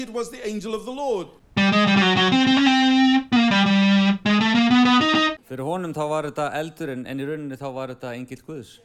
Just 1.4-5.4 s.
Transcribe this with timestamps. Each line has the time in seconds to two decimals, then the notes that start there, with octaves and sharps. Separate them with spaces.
1.57 G3
1.72 G#3
1.87 G3
1.97 G3
2.01 F#3
2.17 F#3
2.32 C4
2.47 C4
2.57 C#4
2.66 C4
3.32 B3
3.36 A#3
3.51 G3
3.66 G3
4.26 G#3
4.41 A3
4.55 A#3
4.71 B3
4.85 B3
5.01 D#4
5.15 D#4